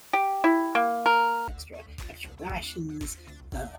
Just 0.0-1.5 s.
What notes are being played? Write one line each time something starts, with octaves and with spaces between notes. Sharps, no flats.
G4
E4
A#3
A#4